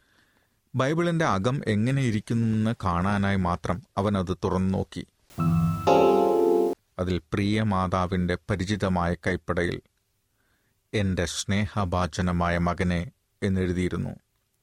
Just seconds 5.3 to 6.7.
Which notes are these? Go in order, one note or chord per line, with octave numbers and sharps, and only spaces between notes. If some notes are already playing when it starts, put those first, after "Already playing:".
G1 E2 E6
G3 C4 C#4 F4 G#4 A4